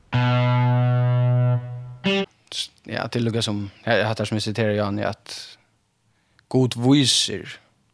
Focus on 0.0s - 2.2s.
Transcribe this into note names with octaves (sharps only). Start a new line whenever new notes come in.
B2
G3